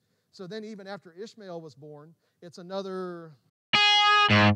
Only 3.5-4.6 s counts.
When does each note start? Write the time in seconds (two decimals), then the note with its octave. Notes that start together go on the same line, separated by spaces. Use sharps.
3.75 G#4
4.31 G#2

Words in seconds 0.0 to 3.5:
So then, even after Ishmael was born, it's another,